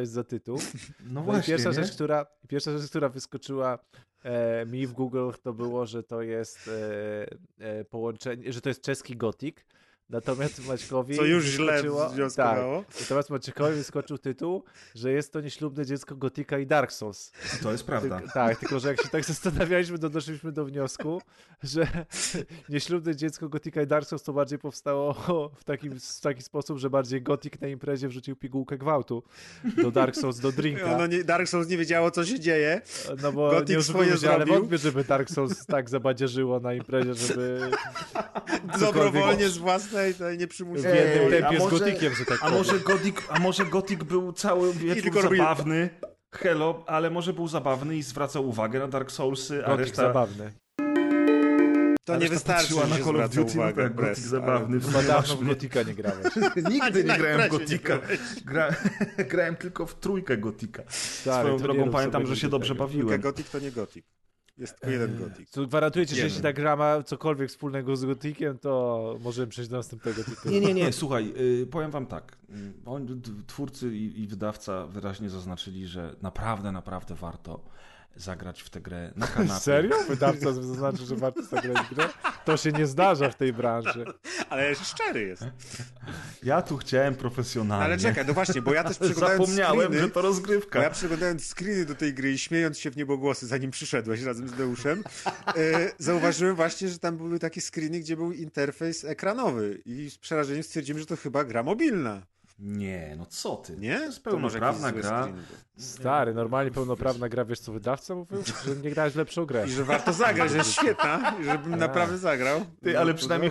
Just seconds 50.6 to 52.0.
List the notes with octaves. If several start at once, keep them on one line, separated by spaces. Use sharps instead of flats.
D4
F4
D4
A4
D4
F4
D4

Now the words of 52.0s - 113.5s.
To nie wystarczy, na Call of Duty, uwagę, tak, Gothic zabawny. Chyba dawno w Gotika nie grałeś. Nigdy nie grałem w Gotika. Gra, grałem tylko w trójkę Gotika. Swoją drogą pamiętam, że się dobrze bawiłem. Gotik to nie Gotik. Jest tylko jeden gotik. Co gwarantujecie, że jeśli ta gra ma cokolwiek wspólnego z gotikiem, to możemy przejść do następnego tytułu. Nie, nie, nie, słuchaj, y, powiem wam tak. Y, twórcy i wydawca wyraźnie zaznaczyli, że naprawdę, naprawdę warto zagrać w tę grę na kanapie. Serio? Wydawca zaznaczył, że warto zagrać w grę? To się nie zdarza w tej branży. Ale szczery jest. Ja tu chciałem profesjonalnie. Ale czekaj, no właśnie, bo ja też przeglądałem Zapomniałem, screeny, że to rozgrywka. Ja przeglądając screeny do tej gry i śmiejąc się w niebogłosy, zanim przyszedłeś razem z Deuszem, e, zauważyłem właśnie, że tam były takie screeny, gdzie był interfejs ekranowy i z przerażeniem stwierdziłem, że to chyba gra mobilna. Nie, no co ty? Nie? To jest pełnoprawna gra. Stary, normalnie pełnoprawna gra, wiesz co wydawca mówił? Że nie grałeś lepszą grę. I że warto zagrać, że jest świetna, i żebym tak. naprawdę zagrał. Ty, ale przynajmniej